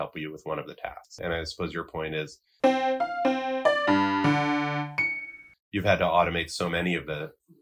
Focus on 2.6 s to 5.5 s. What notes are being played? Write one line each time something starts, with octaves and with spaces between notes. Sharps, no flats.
C4
F5
C4
D5
G2
D3
C#7